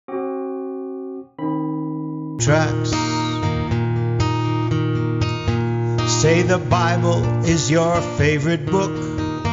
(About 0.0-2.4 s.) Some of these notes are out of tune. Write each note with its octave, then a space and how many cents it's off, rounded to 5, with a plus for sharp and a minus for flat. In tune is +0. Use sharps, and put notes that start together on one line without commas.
C4 +40 F#4 +25 D6 +40
D#3 +0 C4 +35 B5 +0